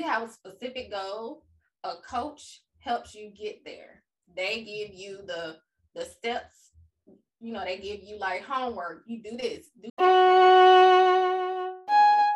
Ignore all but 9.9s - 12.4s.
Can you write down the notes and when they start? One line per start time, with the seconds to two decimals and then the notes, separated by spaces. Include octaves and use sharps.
10.00 F#4
11.89 G#5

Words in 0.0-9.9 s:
have a specific goal, a coach helps you get there. They give you the the steps. You know, they give you like homework. You do this, do